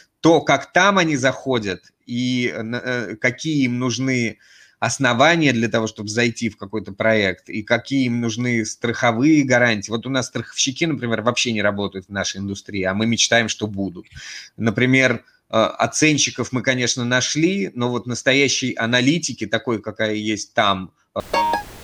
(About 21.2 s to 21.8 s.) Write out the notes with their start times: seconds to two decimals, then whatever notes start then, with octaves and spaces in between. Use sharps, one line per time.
21.33 G#3 D#4 C#5
21.53 G#5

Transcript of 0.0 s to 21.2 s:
то, как там они заходят и э, какие им нужны основания для того, чтобы зайти в какой-то проект, и какие им нужны страховые гарантии. Вот у нас страховщики, например, вообще не работают в нашей индустрии, а мы мечтаем, что будут. Например, э, оценщиков мы, конечно, нашли, но вот настоящей аналитики, такой, какая есть там, э,